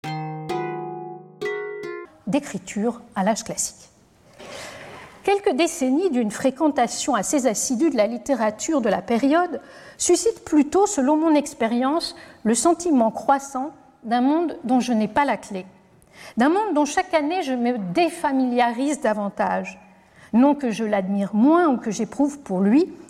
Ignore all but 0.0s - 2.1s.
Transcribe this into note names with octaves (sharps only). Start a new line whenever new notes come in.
D#3 C5 C6
F#3 G#3 F4 B4 F#5 G#5
F#4 G#4 A#4 B6
F4